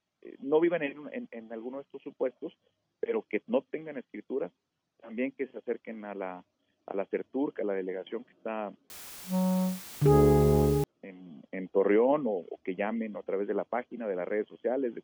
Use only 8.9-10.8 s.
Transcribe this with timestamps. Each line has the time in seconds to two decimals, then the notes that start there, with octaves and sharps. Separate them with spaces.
9.27 F#3
10.02 D2 D3 G#4